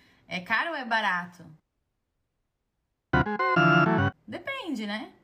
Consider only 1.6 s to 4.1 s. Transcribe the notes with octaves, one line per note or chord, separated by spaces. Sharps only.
D2 C3 F#3 F4 F#5 B5
G#3
F#4 C5 C6
D3 E3 F3 F5 E6 F6
E3 F#3 A3
G2 C#3 F#5